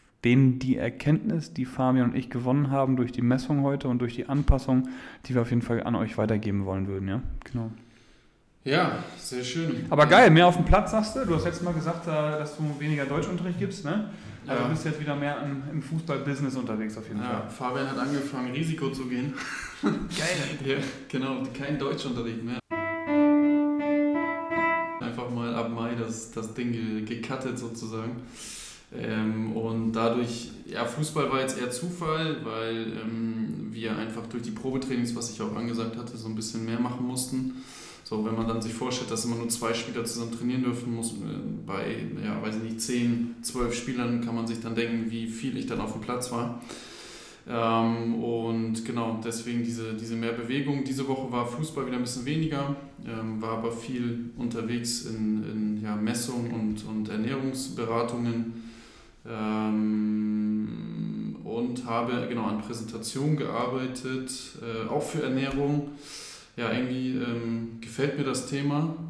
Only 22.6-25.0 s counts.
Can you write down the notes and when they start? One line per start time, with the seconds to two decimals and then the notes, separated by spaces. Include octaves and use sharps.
22.71 E4
23.07 D4
23.42 D4
23.79 D4
24.14 E4
24.51 E4